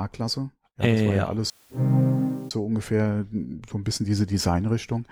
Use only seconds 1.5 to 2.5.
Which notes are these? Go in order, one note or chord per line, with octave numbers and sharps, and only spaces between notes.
C3 D#3 G3 C4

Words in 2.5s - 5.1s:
so ungefähr so ein bisschen diese Designrichtung.